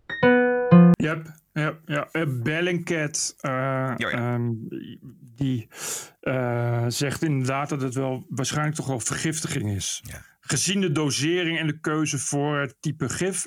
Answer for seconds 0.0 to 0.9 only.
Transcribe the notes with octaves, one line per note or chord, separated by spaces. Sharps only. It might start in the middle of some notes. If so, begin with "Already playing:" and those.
A#6
B3
F3